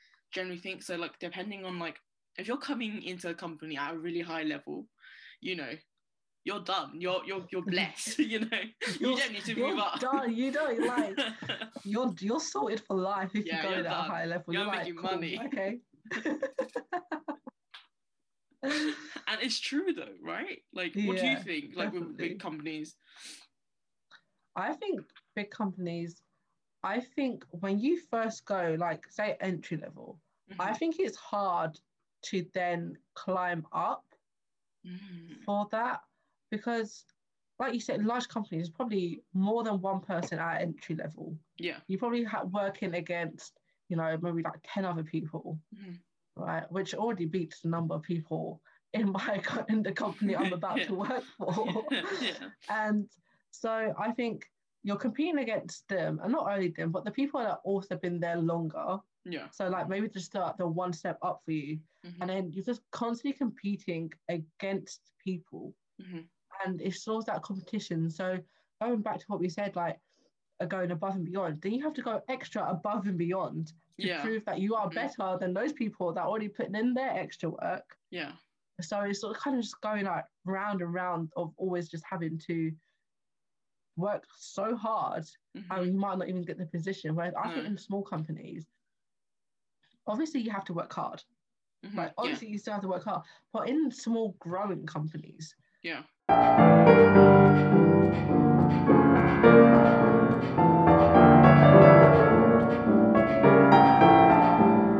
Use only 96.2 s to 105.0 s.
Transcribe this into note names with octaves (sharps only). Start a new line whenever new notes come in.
A#1 E5 G5
A2 E3 D5 F5
G2 A#4
D3 G3
G1
G2 E3 G3
D2
D3 F3 A#3
F2
C#3 F3 A3 C#4
C#2
C#3 F3 A#3 A#4 D5
A#1
A#2 A3 C#4
F1
F2 E3 F5 A5
E2 D5 F5
D3 F3 A#3 E5 G5
G1 C#5 E5
D5 F5
F2 E3 G3 D4
C#5 E5
A#1 A#4
A4 C#5
A#2 F3 A3
A#4 D5
A1
A2 G3 D4
C#2 C#5 E5
C#3 G3 A#4 D5
A1 G5 A#5
A2 F3 A3 E5 G5
A#1 F5 A5
A2 G3